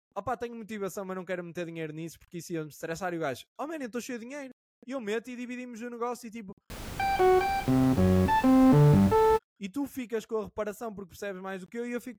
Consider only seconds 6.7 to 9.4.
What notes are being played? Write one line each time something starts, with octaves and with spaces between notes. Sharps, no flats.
G5
F#4
G5
C3
F#2
A5
C4
D3
G2
A4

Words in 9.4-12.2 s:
e tu ficas com a reparação porque percebes mais do que eu e eu fico